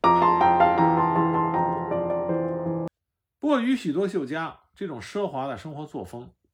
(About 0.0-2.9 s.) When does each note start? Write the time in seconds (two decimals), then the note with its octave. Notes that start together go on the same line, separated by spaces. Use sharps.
0.04 F2 A#5 D6
0.22 A5 C6
0.41 F2 G5 A#5
0.60 F5 A5
0.78 E3 G5 A#5
0.97 A5 C6
1.16 E3 A5 C6
1.34 A5 C6
1.54 F2 G5 A#5
1.91 F2 D5
2.10 D5
2.28 E3 C5
2.65 E3